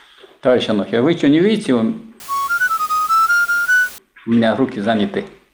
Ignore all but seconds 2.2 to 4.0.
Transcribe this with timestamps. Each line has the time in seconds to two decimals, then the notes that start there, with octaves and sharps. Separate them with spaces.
2.29 C#6
2.49 F6
2.60 F#6
2.69 E6
2.79 D#6
2.89 D#6
3.09 E6
3.28 F6
3.48 F6
3.67 F#6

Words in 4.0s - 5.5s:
меня руки заняты.